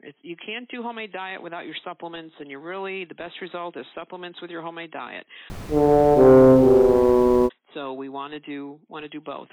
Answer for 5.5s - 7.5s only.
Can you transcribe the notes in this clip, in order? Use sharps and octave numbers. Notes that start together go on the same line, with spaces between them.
D3
C3
B2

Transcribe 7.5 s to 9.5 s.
So we want to do want to do both.